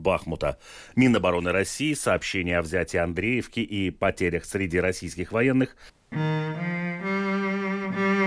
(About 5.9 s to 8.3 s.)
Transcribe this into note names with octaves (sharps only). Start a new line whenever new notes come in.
D#3
F3
G3
G3